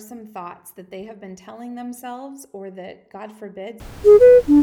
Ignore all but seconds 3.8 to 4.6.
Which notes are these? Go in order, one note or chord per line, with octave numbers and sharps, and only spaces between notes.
G#4
B4
D4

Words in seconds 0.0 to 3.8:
some thoughts that they have been telling themselves, or that, God forbid,